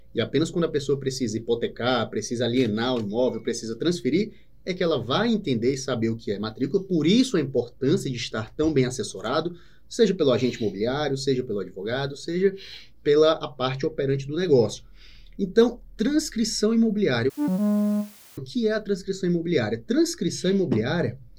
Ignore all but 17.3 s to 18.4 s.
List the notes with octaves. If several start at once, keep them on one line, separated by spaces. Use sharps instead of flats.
D4
F#3
G#3